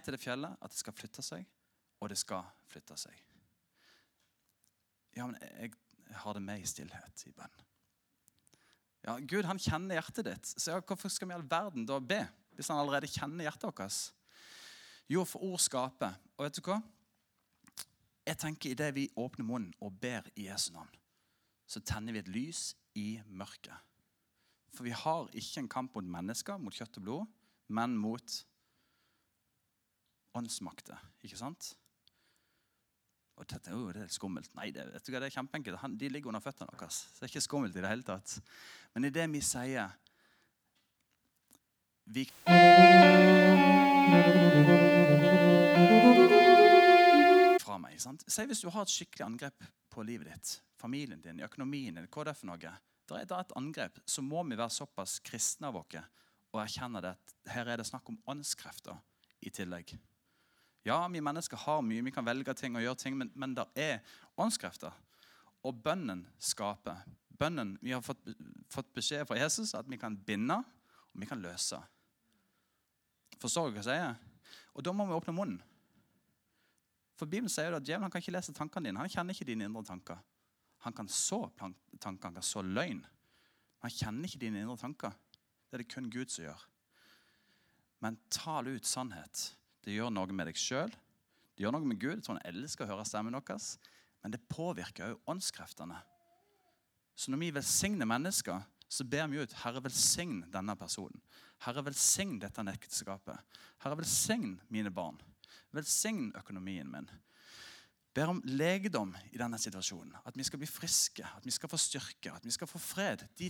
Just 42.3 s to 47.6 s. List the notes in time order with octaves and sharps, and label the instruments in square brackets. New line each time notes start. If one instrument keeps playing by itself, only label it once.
[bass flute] F3 [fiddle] F4
[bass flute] F3
F#3
F#3
[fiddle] D4
C#4
[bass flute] F#3
[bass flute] F3 [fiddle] D4
[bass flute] F3
F#3
F3
D3
[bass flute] F3 [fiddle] D4
[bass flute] F3
F3
D3
[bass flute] F3 [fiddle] D4
[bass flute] F#3
F3
[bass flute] F3 [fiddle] F4
[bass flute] A3
B3
F#4
[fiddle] F4 [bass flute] G#4
[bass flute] F#4
G#4
F#4
F#4
D4
F#4